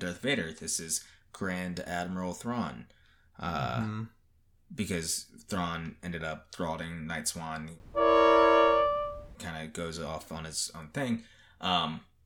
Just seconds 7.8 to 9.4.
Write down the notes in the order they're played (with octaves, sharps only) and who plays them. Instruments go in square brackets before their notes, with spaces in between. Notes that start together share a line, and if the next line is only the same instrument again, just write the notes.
[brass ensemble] E4 A#4 C#5 [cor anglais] D5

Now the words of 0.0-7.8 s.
Darth Vader, this is Grand Admiral Thrawn." Uh, Mhm. because Thrawn ended up thralling Night Swan.